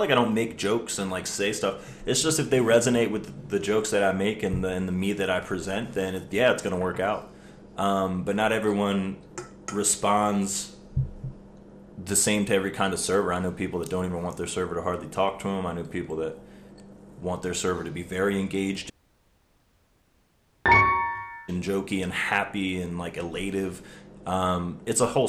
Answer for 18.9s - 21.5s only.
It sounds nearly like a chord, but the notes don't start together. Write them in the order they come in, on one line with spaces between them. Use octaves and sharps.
A6 A#5 C#7 C#6